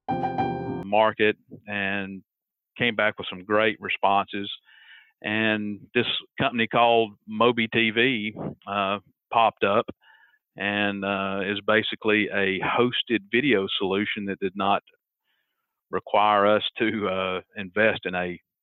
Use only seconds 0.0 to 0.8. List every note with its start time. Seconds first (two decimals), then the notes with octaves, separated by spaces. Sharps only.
0.08 E2 C3 F3 G5
0.23 G5
0.38 E2 C3 F3 G5
0.68 C3 F3